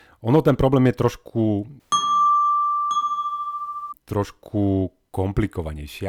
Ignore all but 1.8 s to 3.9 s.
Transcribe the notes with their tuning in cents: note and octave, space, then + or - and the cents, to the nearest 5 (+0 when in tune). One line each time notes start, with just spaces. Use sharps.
D6 +0
D6 +20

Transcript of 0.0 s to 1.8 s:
Ono ten problém je trošku,